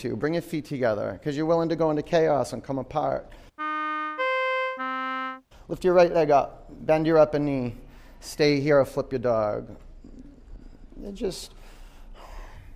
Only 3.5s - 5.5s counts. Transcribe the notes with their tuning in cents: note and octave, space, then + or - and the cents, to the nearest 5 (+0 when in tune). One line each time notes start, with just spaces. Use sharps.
D#4 -25
C5 -10
C4 -5